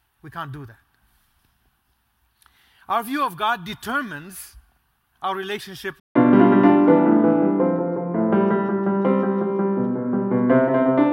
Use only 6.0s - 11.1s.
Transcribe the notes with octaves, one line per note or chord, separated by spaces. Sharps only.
B2 D4 F4
G3
D4 F4
G3
D4 F4
G3
E3 B3 D4
A2
E3
G3
F3 C4
F3
F3
A2
G3
G3
G3
G3
G3 C4
G3
G3
G3
B2
B2
G3
B2
C3 C4
C3
C4
C3
D4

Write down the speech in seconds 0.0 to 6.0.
We can't do that. Our view of God determines our relationship